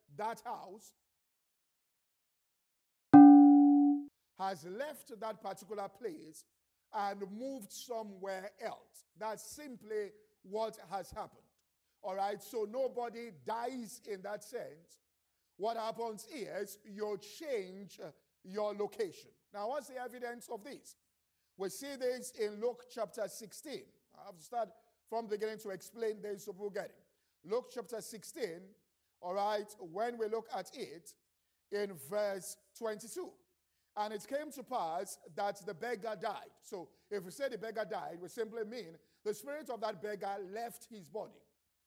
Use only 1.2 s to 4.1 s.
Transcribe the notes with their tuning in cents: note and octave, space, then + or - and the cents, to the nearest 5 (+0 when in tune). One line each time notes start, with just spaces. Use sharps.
D4 -40 F#5 -25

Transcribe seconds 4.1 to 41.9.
has left that particular place and moved somewhere else. That's simply what has happened. All right, so nobody dies in that sense. What happens is you change your location. Now, what's the evidence of this? We see this in Luke chapter 16. I have to start from the beginning to explain this so we'll get it. Luke chapter 16, all right, when we look at it in verse 22. And it came to pass that the beggar died. So if we say the beggar died, we simply mean the spirit of that beggar left his body